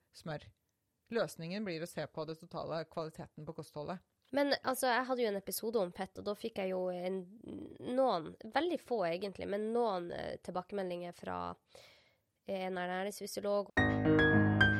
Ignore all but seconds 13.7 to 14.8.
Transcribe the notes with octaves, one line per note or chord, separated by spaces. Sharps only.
G#1 A#6
D#3
G#6
G#2
G6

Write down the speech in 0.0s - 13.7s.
smør. Løsningen blir å se på det totale kvaliteten på kostholdet. Men altså, jeg hadde jo en episode om fett, og da fikk jeg jo en, noen, veldig få egentlig, men noen eh, tilbakemeldinger fra en ernæringsfysiolog